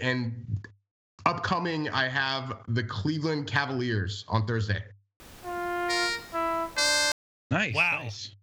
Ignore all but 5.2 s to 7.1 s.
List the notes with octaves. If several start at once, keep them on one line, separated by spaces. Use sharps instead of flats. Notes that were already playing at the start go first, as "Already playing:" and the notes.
F4
A#4
E4
D4 C5